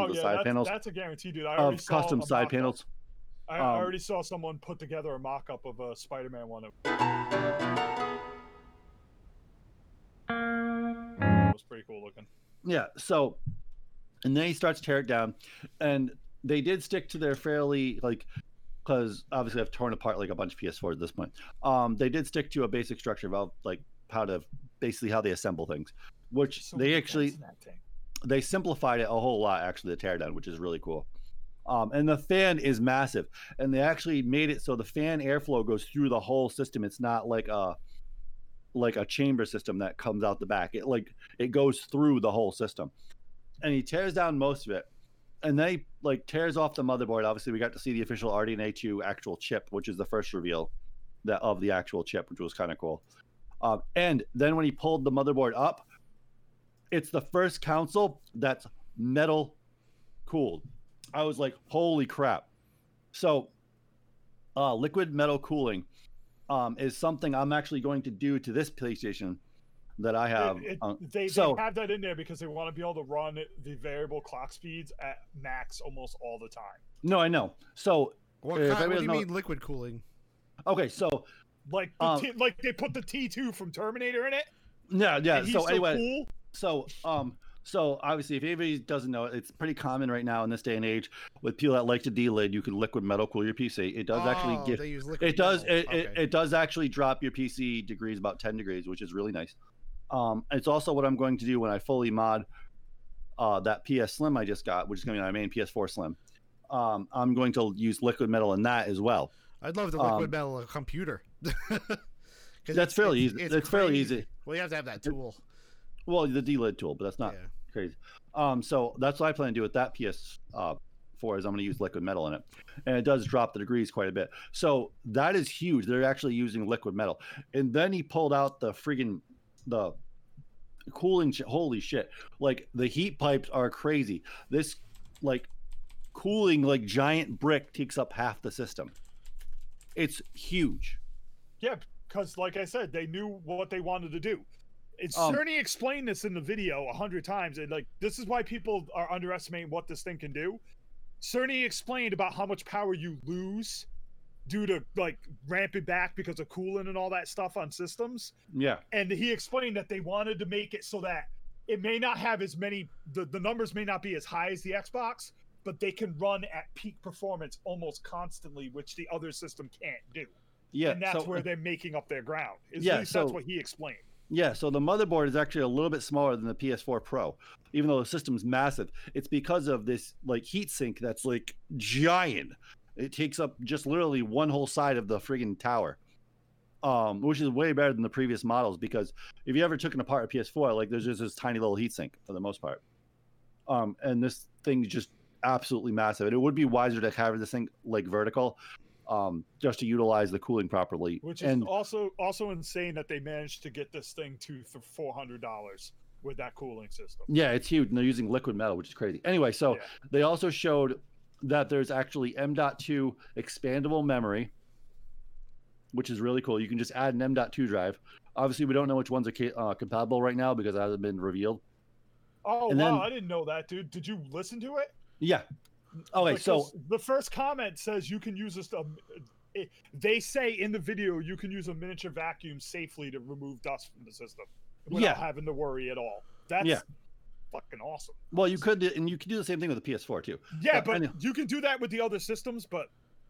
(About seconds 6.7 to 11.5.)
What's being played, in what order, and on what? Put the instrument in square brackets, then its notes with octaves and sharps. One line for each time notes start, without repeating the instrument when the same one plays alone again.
[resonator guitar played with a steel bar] B3 D#4 E4 G#4 A4 B4
B2 E4 A5 A#5
B2 D3 E3 G3
B2 F3 A3 B3 E4
A4 A#4 F#5 A5 A#5
B3 G#4
[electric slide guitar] A#3
[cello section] F2 G#2 [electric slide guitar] C#4